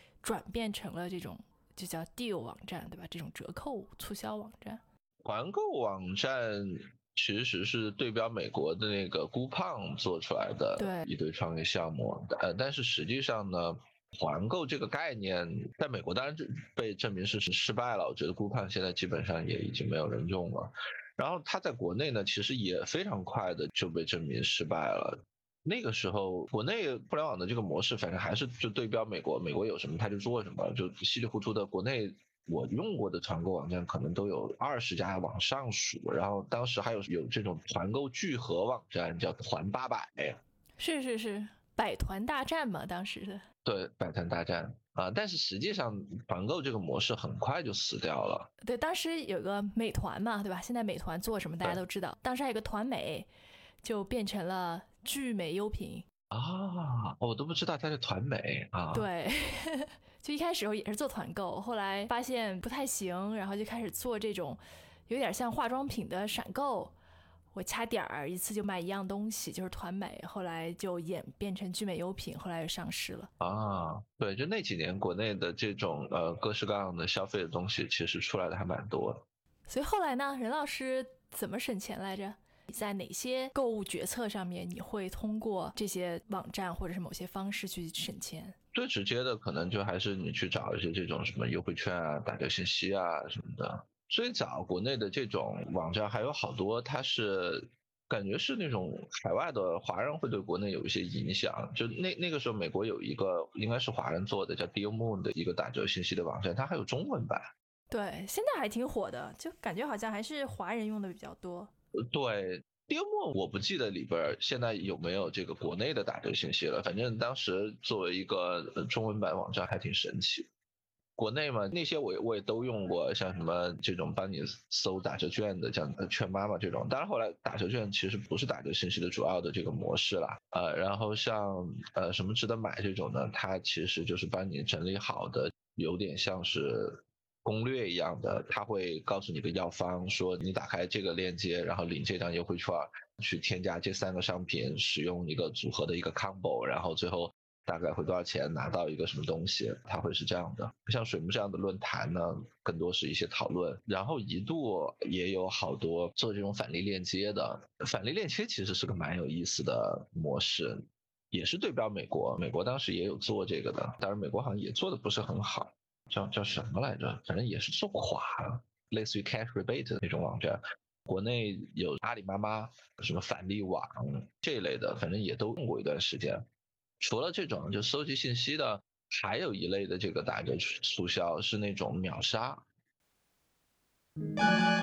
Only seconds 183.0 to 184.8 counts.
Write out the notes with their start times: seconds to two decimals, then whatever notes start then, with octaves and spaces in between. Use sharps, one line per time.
184.16 D#3 G#3
184.37 F3 F#3 A3 D5 G#5 F#6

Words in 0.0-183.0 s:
转变成了这种 就叫 deal 网站，对吧？这种折扣促销网站，团购网站。其实是对标美国的那个孤胖做出来的一堆创业项目，呃，但是实际上呢，团购这个概念在美国当然就被证明是是失败了。我觉得孤胖现在基本上也已经没有人用了。然后它在国内呢，其实也非常快的就被证明失败了。那个时候，国内互联网的这个模式，反正还是就对标美国，美国有什么他就做什么，就稀里糊涂的国内。我用过的团购网站可能都有二十家往上数，然后当时还有有这种团购聚合网站叫团八百，是是是，百团大战嘛，当时的对百团大战啊，但是实际上团购这个模式很快就死掉了。对，当时有个美团嘛，对吧？现在美团做什么大家都知道，当时还有个团美，就变成了聚美优品。啊，我都不知道它是团美啊。对，就一开始时候也是做团购，后来发现不太行，然后就开始做这种有点像化妆品的闪购，我掐点儿一次就卖一样东西，就是团美。后来就演变成聚美优品，后来又上市了。啊，对，就那几年国内的这种呃各式各样的消费的东西，其实出来的还蛮多的。所以后来呢，任老师怎么省钱来着？在哪些购物决策上面，你会通过这些网站或者是某些方式去省钱？最直接的可能就还是你去找一些这种什么优惠券啊、打折信息啊什么的。最早国内的这种网站还有好多，它是感觉是那种海外的华人会对国内有一些影响。就那那个时候，美国有一个应该是华人做的叫 Deal Moon 的一个打折信息的网站，它还有中文版。对，现在还挺火的，就感觉好像还是华人用的比较多。对，跌末我不记得里边现在有没有这个国内的打折信息了。反正当时作为一个中文版网站还挺神奇。国内嘛，那些我我也都用过，像什么这种帮你搜打折券的，像券妈妈这种。当然后来打折券其实不是打折信息的主要的这个模式啦。呃，然后像呃什么值得买这种呢，它其实就是帮你整理好的，有点像是。攻略一样的，他会告诉你个药方，说你打开这个链接，然后领这张优惠券，去添加这三个商品，使用一个组合的一个 combo，然后最后 大概会多少钱拿到一个什么东西，它会是这样的。像水木这样的论坛呢，更多是一些讨论，然后一度也有好多做这种返利链接的。返利链接其实是个蛮有意思的模式，也是对标美国，美国当时也有做这个的，当然美国好像也做的不是很好，叫叫什么来着？反正也是做垮了，类似于 Cash Rebate 那种网站。国内有阿里妈妈、什么返利网这一类的，反正也都用过一段时间。除了这种就搜集信息的，还有一类的这个打折促销是那种秒杀，